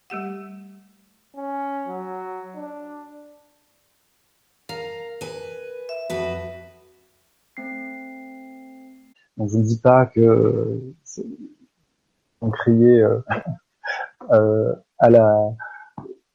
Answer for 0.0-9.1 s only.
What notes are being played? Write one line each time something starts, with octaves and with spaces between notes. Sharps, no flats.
G3 A3 G4 F#5
C#4
F#3
D4
A#4 F5 A#5
B4 G#5
E5
F2 F#4 B4
A3 C4 C7